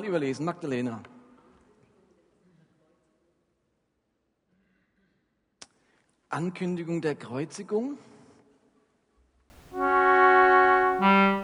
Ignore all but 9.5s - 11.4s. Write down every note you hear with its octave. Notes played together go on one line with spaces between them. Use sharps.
C#4 F#4
G3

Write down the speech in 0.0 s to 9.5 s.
überlesen, Magdalena. Ankündigung der Kreuzigung